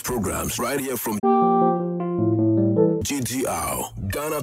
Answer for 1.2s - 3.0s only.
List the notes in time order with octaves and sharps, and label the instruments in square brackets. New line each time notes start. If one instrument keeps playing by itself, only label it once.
[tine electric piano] A#3 [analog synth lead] G4
[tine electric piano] F3
F3
F3
F4
A2
A2
G3
[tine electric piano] E3 [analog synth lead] A4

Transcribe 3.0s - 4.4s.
GTR, Ghana